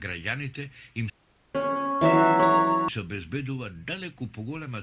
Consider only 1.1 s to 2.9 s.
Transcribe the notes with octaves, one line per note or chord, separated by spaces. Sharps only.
C#4
E3 F#3 F#4 E5
C#5 A#5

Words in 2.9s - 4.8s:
се обезбедува далеку поголема